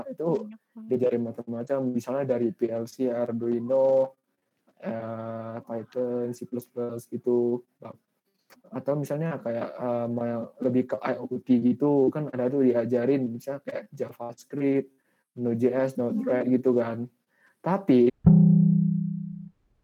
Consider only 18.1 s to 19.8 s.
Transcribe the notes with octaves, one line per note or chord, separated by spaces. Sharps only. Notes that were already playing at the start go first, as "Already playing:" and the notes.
E3 G3